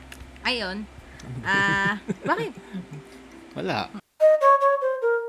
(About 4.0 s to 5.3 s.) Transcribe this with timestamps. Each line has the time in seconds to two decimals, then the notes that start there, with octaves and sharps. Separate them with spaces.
4.21 D#5
4.41 C#5
4.61 C#5
4.81 C5
5.02 A#4